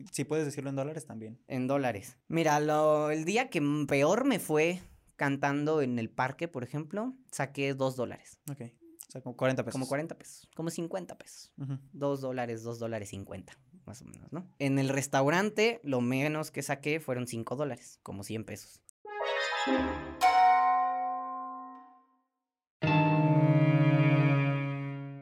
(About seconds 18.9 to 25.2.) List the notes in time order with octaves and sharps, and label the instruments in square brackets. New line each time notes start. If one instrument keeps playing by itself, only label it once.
[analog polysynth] G#4
B4 C#5 D#5 E5 A#5
D#6 G6 A6 A#6 C7 D#7
G#5 A#5 B5 E6 G#6 A6
C4 D#4 E4 G4 C5
D2
[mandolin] C4 A#4 F#5
[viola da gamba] G2 [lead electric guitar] D#3 A5
[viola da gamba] C#3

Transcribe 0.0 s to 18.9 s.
Si puedes decirlo en dólares también. En dólares. Mira, lo, el día que peor me fue cantando en el parque, por ejemplo, saqué dos dólares. Ok. Sea, como 40 pesos. Como 40 pesos. Como 50 pesos. Ujú. Dos dólares, dos dólares 50, más o menos, ¿no? En el restaurante, lo menos que saqué fueron 5 dólares, como 100 pesos.